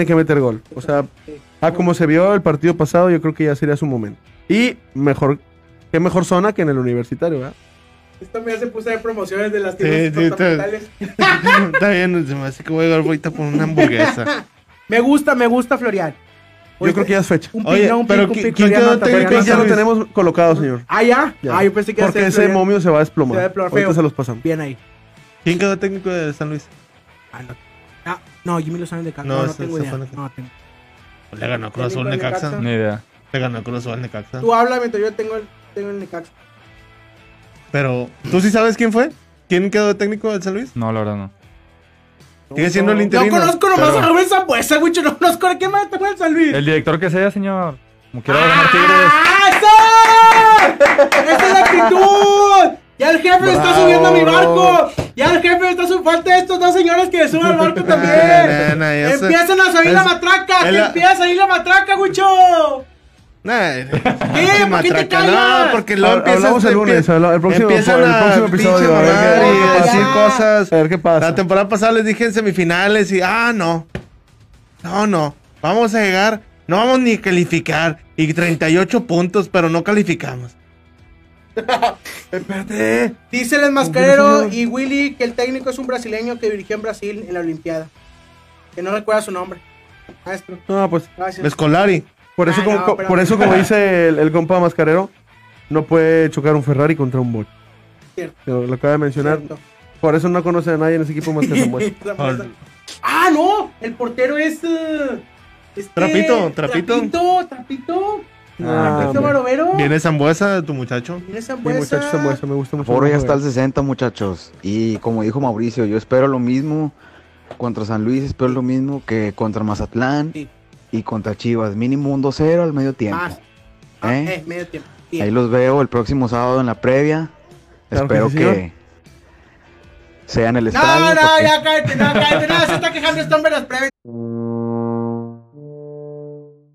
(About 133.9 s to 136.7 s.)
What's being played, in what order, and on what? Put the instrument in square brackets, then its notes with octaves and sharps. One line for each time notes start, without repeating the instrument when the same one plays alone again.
[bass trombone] A#2
D3